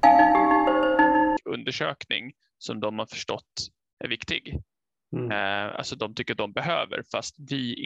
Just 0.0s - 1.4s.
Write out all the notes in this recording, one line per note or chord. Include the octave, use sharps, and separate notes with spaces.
D#4 F5 G#5
D#4
G4
D#4
C5
C5
D#4
D#4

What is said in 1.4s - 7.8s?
undersökning som de har förstått är viktig. Mm. Eh, alltså de tycker de behöver fast vi